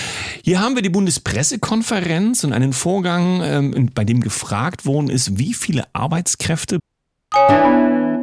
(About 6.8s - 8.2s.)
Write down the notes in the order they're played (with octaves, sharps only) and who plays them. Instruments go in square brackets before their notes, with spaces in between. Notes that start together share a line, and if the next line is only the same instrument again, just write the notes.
[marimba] C#5 G#5 D#6
[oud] E3 D4
[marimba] B3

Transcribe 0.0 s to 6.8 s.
Hier haben wir die Bundespressekonferenz und einen Vorgang, ähm, bei dem gefragt worden ist, wie viele Arbeitskräfte